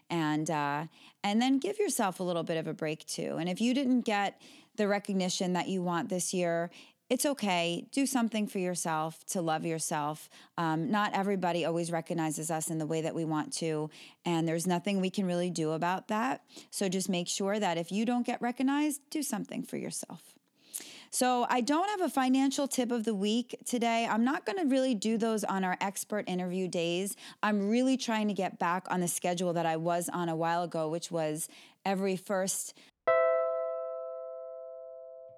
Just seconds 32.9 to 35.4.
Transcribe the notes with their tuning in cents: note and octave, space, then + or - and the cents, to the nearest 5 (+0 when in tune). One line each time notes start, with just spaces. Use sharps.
C5 -25 E5 +0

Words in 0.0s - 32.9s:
and uh, and then give yourself a little bit of a break too and if you didn't get the recognition that you want this year it's okay. Do something for yourself to love yourself. Um, not everybody always recognizes us in the way that we want to, and there's nothing we can really do about that. So just make sure that if you don't get recognized, do something for yourself. So, I don't have a financial tip of the week today. I'm not going to really do those on our expert interview days. I'm really trying to get back on the schedule that I was on a while ago, which was every first